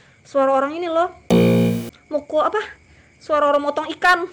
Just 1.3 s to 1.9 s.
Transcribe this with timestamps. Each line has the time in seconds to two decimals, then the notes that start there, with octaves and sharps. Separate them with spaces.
1.31 A#1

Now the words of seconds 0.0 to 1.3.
suara orang ini loh